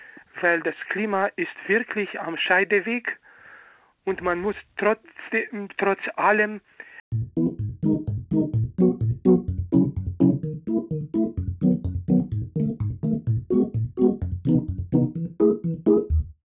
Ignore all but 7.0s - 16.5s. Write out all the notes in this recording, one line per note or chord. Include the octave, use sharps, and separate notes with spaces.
A2
E3 B3 E4
G#2
D#3 G#3 D#4
G#2
D#3 G#3 D#4
A2
F#3 B3 F#4
A2
F#3 B3 F#4
F#2
C#3 F#3 C#4 E4
F#2
C#3 F#3 C#4 E4
D#3
A3 E4
D#3
A3 E4
F#2
D#3 F#3 B3
F#2
D#3 F#3 B3
G#2
D#3 A3
G#2
D#3 A3
A2
G#3 B3 F#4
A2
G#3 B3 F#4
F#2
C#3 E3 B3 D#4
F#2
C#3 E3 B3 D#4
E3
A3 E4 G#4
E3
A3 E4 G#4
D#2